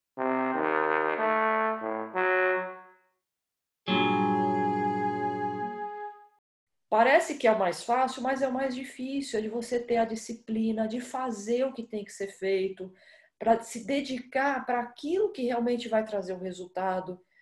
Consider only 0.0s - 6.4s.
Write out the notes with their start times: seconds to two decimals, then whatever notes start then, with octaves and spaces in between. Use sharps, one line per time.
0.17 C3
0.54 D#2
1.18 A3
1.82 A2
2.15 F#3
3.88 G2 A#2 F#3 G#4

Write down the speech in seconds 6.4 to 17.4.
Parece que é o mais fácil, mas é o mais difícil, é de você ter a disciplina, de fazer o que tem que ser feito, para se dedicar para aquilo que realmente vai trazer o resultado.